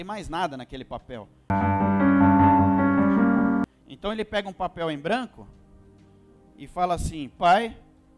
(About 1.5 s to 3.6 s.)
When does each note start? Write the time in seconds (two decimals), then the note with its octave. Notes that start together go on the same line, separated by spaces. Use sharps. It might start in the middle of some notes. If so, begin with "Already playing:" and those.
Already playing: G2
1.61 G2
1.80 G3
2.00 C#4
2.20 G2
2.39 G2
2.59 G2
2.78 C#4
2.98 G3
3.16 A#3
3.36 G3